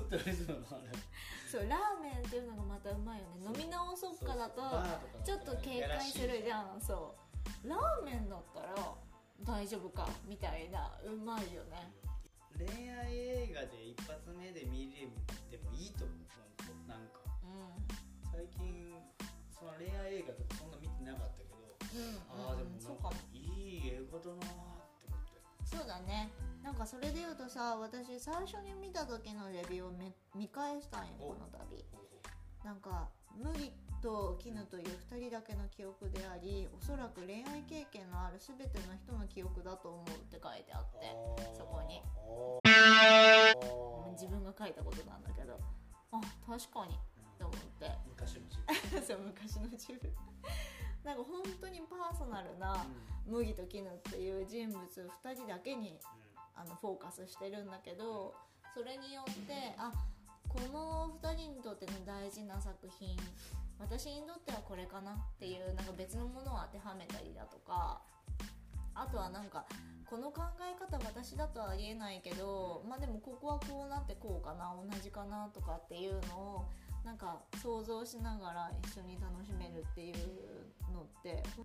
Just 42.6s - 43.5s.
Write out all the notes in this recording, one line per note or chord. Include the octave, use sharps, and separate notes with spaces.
A3